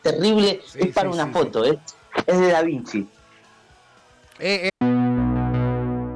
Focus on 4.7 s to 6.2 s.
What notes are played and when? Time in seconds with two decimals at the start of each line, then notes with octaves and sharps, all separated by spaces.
4.81 B2 B3
4.99 B2
5.17 B1
5.35 B2
5.54 B2